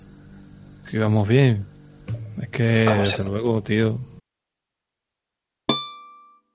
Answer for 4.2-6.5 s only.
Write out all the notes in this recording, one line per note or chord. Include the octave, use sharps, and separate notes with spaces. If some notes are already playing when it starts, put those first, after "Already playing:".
D6